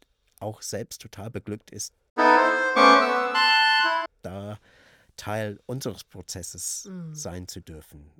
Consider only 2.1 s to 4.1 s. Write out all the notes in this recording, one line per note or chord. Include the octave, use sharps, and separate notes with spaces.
B3 D#4 E4 A4
C5
A3 B3 C#4 C5 C#6 D6
B3 E6
A5 C6 F#6
E4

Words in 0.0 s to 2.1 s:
auch selbst total beglückt ist,